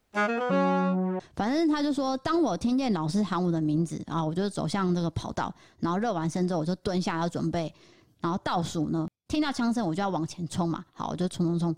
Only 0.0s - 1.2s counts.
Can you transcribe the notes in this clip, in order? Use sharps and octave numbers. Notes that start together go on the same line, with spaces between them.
G#3
A#3
B3
F#3 C#4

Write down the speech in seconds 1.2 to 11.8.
反正他就说，当我听见老师喊我的名字啊，我就走向那个跑道，然后热完身之后，我就蹲下要准备，然后倒数呢，听到枪声我就要往前冲嘛。好，我就冲冲冲。